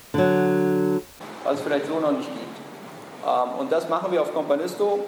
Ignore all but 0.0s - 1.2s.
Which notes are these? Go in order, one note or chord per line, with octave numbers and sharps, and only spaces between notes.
D3 F#3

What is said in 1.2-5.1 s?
was es vielleicht so noch nicht gibt. Ähm, und das machen wir auf Companisto.